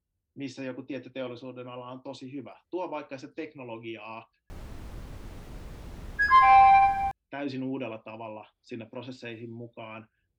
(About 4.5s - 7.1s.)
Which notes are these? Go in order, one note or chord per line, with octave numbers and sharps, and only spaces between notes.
G#6
C6
G5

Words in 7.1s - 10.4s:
täysin uudella tavalla sinne prosesseihin mukaan,